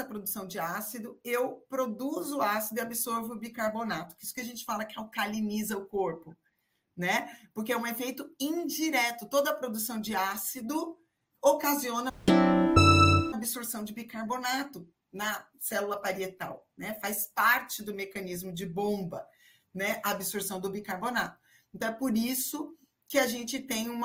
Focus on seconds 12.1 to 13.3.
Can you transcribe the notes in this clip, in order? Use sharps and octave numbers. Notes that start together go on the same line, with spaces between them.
F#3 C4 D4 E4
F#2 D3 E6